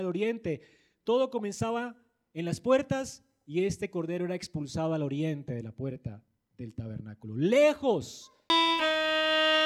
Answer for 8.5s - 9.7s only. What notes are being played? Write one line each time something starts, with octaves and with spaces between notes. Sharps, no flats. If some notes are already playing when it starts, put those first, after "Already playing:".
Already playing: E4
D#4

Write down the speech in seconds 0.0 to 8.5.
al oriente. Todo comenzaba en las puertas y este cordero era expulsado al oriente de la puerta del tabernáculo, lejos